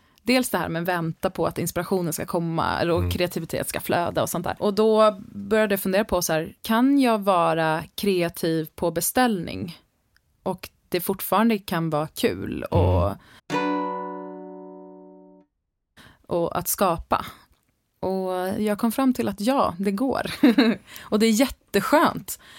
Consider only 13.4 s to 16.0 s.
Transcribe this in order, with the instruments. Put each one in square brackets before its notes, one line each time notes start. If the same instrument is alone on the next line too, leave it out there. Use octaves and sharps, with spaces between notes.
[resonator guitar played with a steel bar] F#3 D4 B4